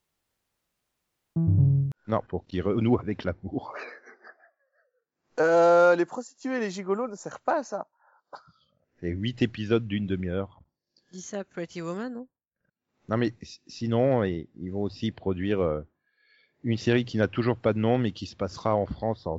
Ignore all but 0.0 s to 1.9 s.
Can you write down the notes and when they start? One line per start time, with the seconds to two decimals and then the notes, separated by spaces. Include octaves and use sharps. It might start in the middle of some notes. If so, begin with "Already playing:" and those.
1.36 E3
1.47 G2
1.58 C#3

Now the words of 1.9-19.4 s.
Non, pour qu'ils renouent avec l'amour. Euh, les prostituées et les gigolos ne servent pas à ça. C'est huit épisodes d'une demi-heure. Dis ça, Pretty Woman, non? Non mais sinon, et- ils vont aussi produire euh, une série qui n'a toujours pas de nom, mais qui se passera en France en